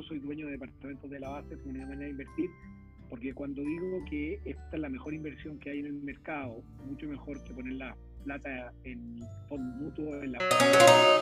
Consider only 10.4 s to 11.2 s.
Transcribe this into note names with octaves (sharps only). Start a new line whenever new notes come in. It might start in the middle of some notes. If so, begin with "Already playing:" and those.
Already playing: F#3
D#4
C#4
F#3
F4
D#4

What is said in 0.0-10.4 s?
soy dueño de departamentos de la base como una manera de invertir, porque cuando digo que esta es la mejor inversión que hay en el mercado, mucho mejor que poner la plata en fondo mutuo, en la